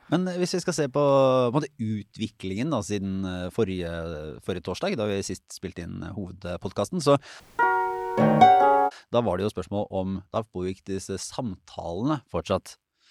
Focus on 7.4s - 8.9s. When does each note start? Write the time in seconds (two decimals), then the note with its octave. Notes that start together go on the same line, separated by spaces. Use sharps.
7.59 F#4 A#4
8.17 D2 D#3 C#5 G5
8.41 G4 F#5
8.60 C#4 G#4